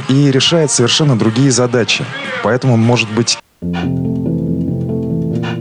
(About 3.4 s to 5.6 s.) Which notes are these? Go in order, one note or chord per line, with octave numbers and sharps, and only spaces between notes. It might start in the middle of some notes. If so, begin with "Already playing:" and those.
F2
C3
A3
E3
F2
C3
A3
E3
A#2